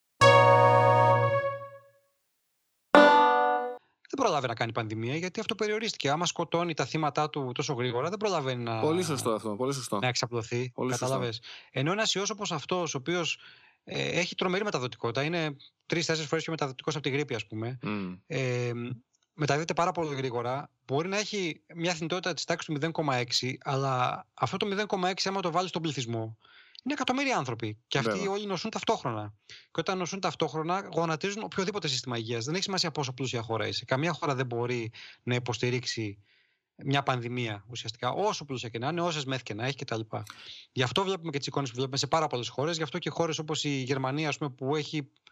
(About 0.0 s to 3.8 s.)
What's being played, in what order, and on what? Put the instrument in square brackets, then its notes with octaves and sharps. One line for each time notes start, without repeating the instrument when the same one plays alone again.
[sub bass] A#2 [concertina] B3 D#4 [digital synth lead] C#5
[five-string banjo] B3 D4